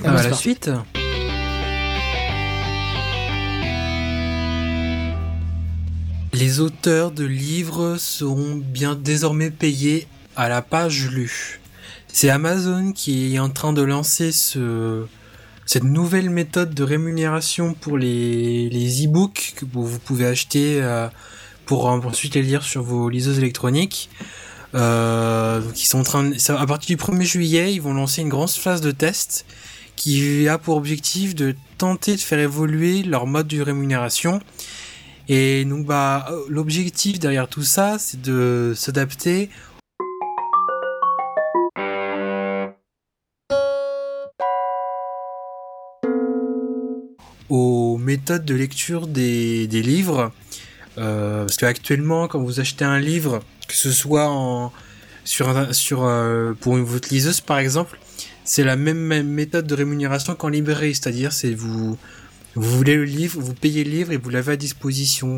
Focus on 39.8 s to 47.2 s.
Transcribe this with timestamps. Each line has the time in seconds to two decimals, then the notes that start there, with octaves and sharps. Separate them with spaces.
40.00 F#4
40.21 G#5
40.38 A#5
40.53 D6
40.69 C5
40.82 C5
41.02 C#6
41.19 G5
41.37 D#5
41.55 F4
41.77 G2 G3
43.50 C#4
44.40 C#5 F#5 B5
46.03 B3 C4 A4 B4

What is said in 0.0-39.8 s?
Ah, à la suite. Les auteurs de livres seront bien désormais payés à la page lue. C'est Amazon qui est en train de lancer ce, cette nouvelle méthode de rémunération pour les, les e-books que vous vous pouvez acheter euh, pour ensuite les lire sur vos liseuses électroniques. Euh, donc ils sont en train de, à partir du 1er juillet, ils vont lancer une grande phase de test qui a pour objectif de tenter de faire évoluer leur mode de rémunération. Et donc bah l'objectif derrière tout ça, c'est de s'adapter